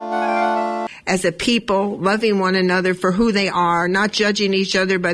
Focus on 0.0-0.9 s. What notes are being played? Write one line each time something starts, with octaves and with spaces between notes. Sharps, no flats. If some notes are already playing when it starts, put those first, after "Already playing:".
Already playing: A3 D4 F4
F#5
G#5
G5
F5
F#5
E5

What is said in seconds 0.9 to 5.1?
as a people, loving one another for who they are, not judging each other by